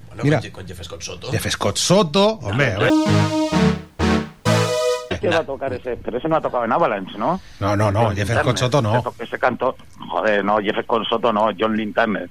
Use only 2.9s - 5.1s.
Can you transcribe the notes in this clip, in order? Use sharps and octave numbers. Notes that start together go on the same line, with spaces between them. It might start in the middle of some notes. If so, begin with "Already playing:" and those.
Already playing: D#4
G#2 D#3 G#3
E2 D#3 F#3 A3
E2 D#3 F#3 A3
A2 E3 A3 B4 D#5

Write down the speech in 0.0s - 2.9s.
Bueno, mira, con, con Jeff Scott Soto. Jeff Scott Soto. Hombre, Pero hombre.